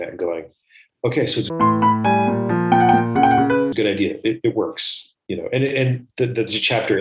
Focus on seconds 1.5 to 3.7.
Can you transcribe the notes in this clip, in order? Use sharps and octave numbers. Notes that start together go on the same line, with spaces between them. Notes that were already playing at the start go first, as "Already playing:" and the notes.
Already playing: E3
A2 C6
A2 B5
G3 G#5
A#2
F3
A#2 G5
F#5
G5
A#2
C#3 F#5
G5
F#5
C#3
B4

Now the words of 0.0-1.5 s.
that and going, okay, so it's